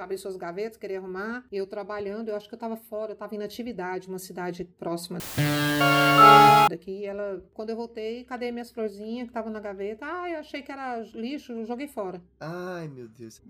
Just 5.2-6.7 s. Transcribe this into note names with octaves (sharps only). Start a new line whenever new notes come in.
D3
C#5 F5
A3 G#4 E6 F6